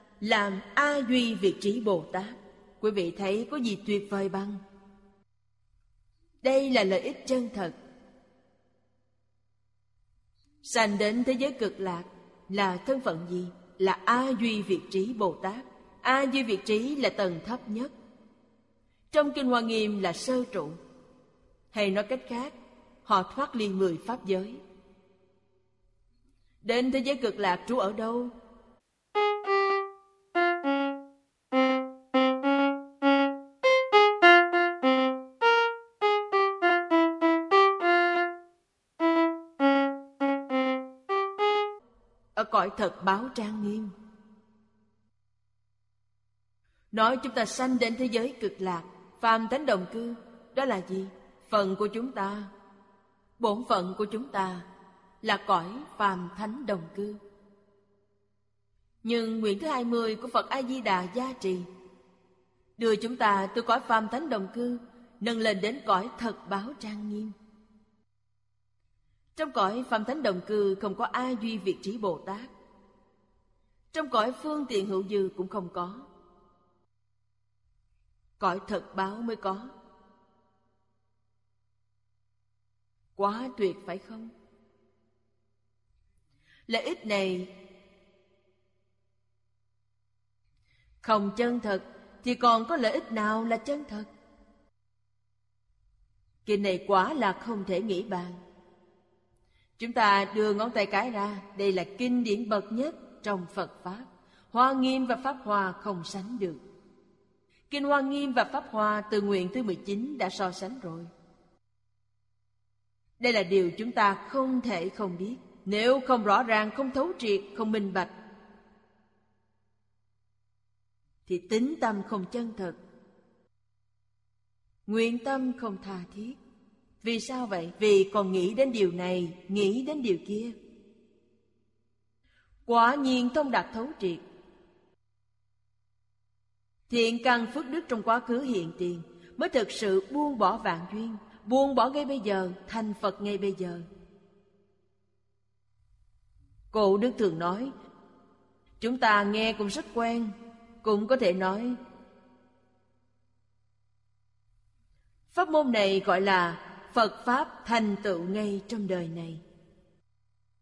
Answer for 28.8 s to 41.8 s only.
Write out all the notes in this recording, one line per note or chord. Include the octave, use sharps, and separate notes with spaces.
G#4
G4
F4
C#4
C4
C4
C#4
C#4
C5
G#4
F4
F4
C4
A#4
G#4
G4
F4
E4
E4
G4
F4
E4
C#4
C#4
C4
G4
G#4